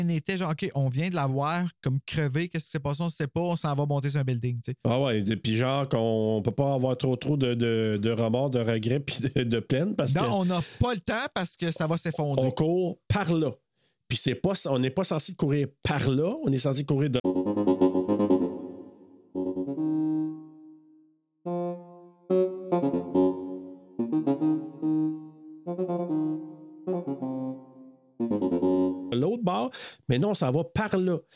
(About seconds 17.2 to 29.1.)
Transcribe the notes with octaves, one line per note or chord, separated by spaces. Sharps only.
F#2
F#2
G#2
G#2
F#2
F#2
F#2
G#2
G#2
F#2
F2
F#2
F#2
F#2
C#3
D#3
F3
F#3
F3
C#3
F2
F#2
A#2
D#3
C#3
D#3
D#3
F3
F#3
F3
F3
D#3
F#3
F3
C#3
C3
A#2
G#2
F#2
F2
F#2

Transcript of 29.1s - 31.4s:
l'autre bord, mais non, ça va par là.